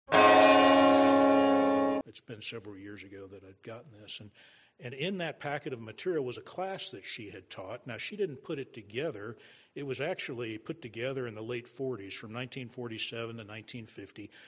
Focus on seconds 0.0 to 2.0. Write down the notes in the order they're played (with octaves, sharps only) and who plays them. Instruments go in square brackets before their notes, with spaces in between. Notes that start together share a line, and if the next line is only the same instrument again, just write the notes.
[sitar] F2 G#2 [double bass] C#4